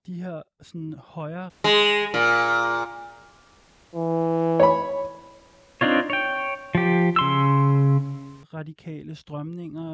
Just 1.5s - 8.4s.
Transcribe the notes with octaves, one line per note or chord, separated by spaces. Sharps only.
G#3
A#2
E3
C#5 B5
C4 D4 D#4 F4 C#5
C#5 G5
F3 G4
C#3 C6 E6